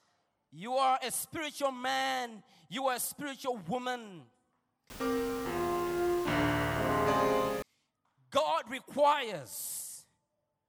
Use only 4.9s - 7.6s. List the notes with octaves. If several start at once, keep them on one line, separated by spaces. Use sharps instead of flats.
C4 A#4 D6
E2 F4
A#1 D#2 D4
C3 F3 G#3
C#3 G#4 D5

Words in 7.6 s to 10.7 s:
God requires